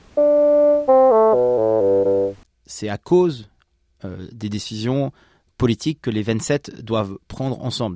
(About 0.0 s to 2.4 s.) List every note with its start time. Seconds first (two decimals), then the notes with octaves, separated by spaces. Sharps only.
0.17 D4
0.88 C4
1.11 A3
1.34 B2
1.58 A2
1.81 G2
2.05 G2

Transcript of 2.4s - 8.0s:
C'est à cause euh, des décisions politique que les 27 doivent prendre ensemble.